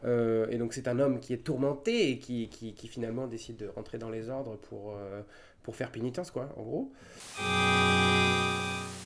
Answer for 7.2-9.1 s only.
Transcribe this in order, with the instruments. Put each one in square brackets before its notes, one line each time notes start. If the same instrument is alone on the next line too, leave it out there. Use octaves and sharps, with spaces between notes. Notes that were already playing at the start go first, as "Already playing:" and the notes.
[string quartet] F#2 B2 G#4 G5 D6 D#6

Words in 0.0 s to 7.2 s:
Euh, et donc, c'est un homme qui est tourmenté et qui, qui, qui finalement décide de rentrer dans les ordres pour, pour faire pénitence, quoi, en gros.